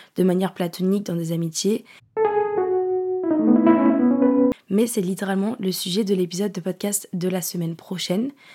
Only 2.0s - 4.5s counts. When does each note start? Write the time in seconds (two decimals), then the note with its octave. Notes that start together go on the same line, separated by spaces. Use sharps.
2.17 A4
2.25 G#4
2.58 F#4
3.23 E4
3.31 D#4
3.39 A3
3.47 B3
3.56 E4
3.67 E4
3.77 C#4
3.99 B3
4.11 C#4
4.22 B4